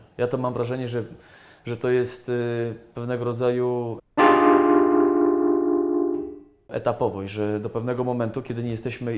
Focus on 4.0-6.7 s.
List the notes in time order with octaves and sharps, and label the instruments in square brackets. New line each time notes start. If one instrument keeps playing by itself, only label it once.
[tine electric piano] D4 D#4 F4 G4 G#4